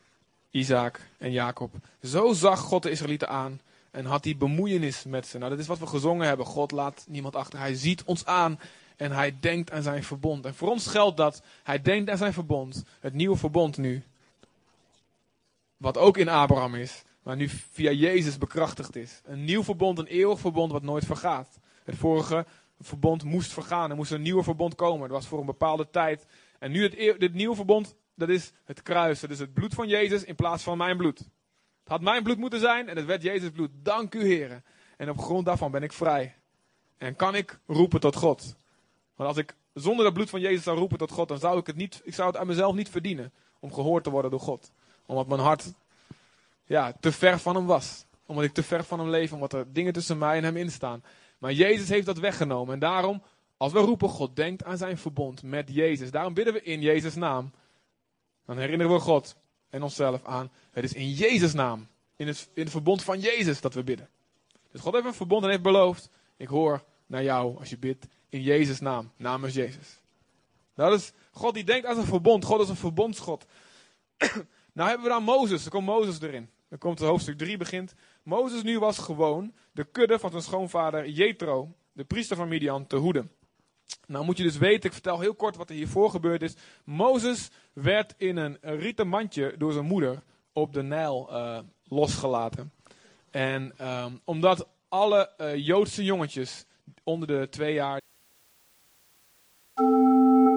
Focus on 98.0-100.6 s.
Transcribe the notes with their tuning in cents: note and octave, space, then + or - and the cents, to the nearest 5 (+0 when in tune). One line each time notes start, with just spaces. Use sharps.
C4 -10 A4 +0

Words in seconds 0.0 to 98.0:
Isaac en Jacob. Zo zag God de Israëlieten aan en had die bemoeienis met ze. Nou, dat is wat we gezongen hebben. God laat niemand achter. Hij ziet ons aan en hij denkt aan zijn verbond. En voor ons geldt dat hij denkt aan zijn verbond. Het nieuwe verbond nu. Wat ook in Abraham is, maar nu via Jezus bekrachtigd is. Een nieuw verbond, een eeuwig verbond wat nooit vergaat. Het vorige verbond moest vergaan. Er moest een nieuwe verbond komen. Dat was voor een bepaalde tijd. En nu het, dit nieuwe verbond, dat is het kruis. Dat is het bloed van Jezus in plaats van mijn bloed. Het had mijn bloed moeten zijn en het werd Jezus bloed. Dank u, heren. En op grond daarvan ben ik vrij. En kan ik roepen tot God. Want als ik zonder het bloed van Jezus zou roepen tot God, dan zou ik het niet, ik zou het aan mezelf niet verdienen om gehoord te worden door God. Omdat mijn hart ja, te ver van hem was. Omdat ik te ver van hem leef, omdat er dingen tussen mij en hem instaan. Maar Jezus heeft dat weggenomen. En daarom, als we roepen, God denkt aan zijn verbond met Jezus. Daarom bidden we in Jezus' naam. Dan herinneren we God en onszelf aan. Het is in Jezus' naam. In het, in het verbond van Jezus dat we bidden. Dus God heeft een verbond en heeft beloofd. Ik hoor naar jou als je bidt in Jezus' naam. Namens Jezus. Dat is God die denkt aan zijn verbond. God is een verbondsgod. nou hebben we dan Mozes. Er komt Mozes erin. Dan komt het hoofdstuk 3 begint. Mozes nu was gewoon de kudde van zijn schoonvader Jethro, de priester van Midian, te hoeden. Nou moet je dus weten, ik vertel heel kort wat er hiervoor gebeurd is. Mozes werd in een rieten mandje door zijn moeder op de Nijl eh, losgelaten. En ehm, omdat alle eh, Joodse jongetjes onder de twee jaar,